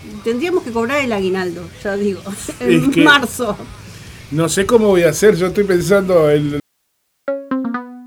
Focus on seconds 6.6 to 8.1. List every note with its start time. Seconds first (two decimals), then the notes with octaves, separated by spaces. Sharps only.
7.28 C#4
7.51 C4
7.65 A#3
7.74 B3